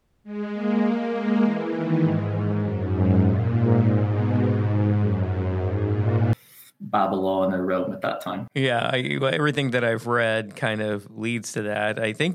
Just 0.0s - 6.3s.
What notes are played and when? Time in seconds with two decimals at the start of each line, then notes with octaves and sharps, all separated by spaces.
0.24 G#3
0.53 A#3
0.83 A#3
1.13 G#3
1.42 E3
1.72 D#3
2.02 G#2
2.61 F#2
2.90 G#2
3.20 A#2
3.50 G#2
3.79 G#2
4.09 B2
4.39 G#2
4.98 F#2
5.57 G#2
5.88 A#2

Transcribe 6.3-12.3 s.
Babylon or Rome at that time. Yeah, I, everything that I've read kind of leads to that, I think.